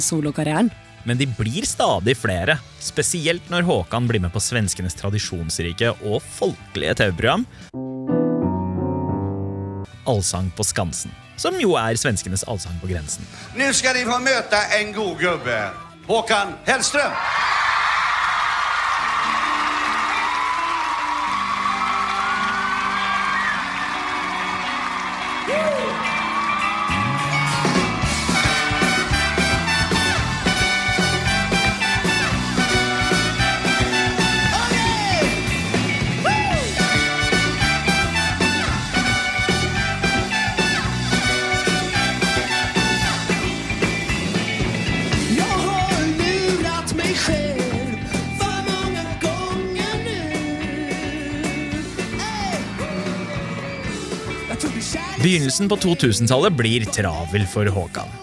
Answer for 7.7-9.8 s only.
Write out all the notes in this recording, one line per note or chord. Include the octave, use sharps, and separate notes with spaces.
C3
E3 B3 D4
F#2
D3 F#3 C4
G2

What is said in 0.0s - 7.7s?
solokarrieren. Men de blir stadig flere, spesielt når Håkan blir med på svenskenes tradisjonsrike og folkelige TV-program